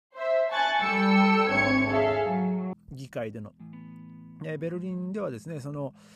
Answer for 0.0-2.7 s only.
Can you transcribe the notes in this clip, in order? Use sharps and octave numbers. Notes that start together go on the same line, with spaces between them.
C5 E5
G#5 A5 C#6 F#6 G#6 A6
G3 A4 G5 A5 E6 C#7
G#1 D2 C4 C#5 G#6 C#7
G#4 A4 E5 F5
F#3